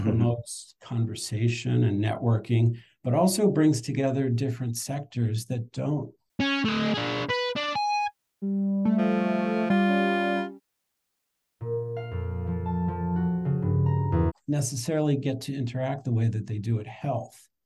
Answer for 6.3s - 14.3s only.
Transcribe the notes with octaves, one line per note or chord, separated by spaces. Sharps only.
C#4
A3 D#5
D4 G#4
B4
D4
G#5
G3
A3
F3
G3 F4
C#4
A#2
F5
F2
F3
A5
F3
F#4
C#3
G2
A#5
E2